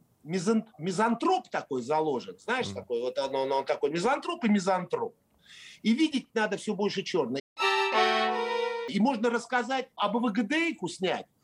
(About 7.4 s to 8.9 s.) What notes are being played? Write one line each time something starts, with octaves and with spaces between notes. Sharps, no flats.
G4 A5 A#5 E6
A3 F#4 G5
A#4 B4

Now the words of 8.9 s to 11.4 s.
И можно рассказать об ВГДейку снять,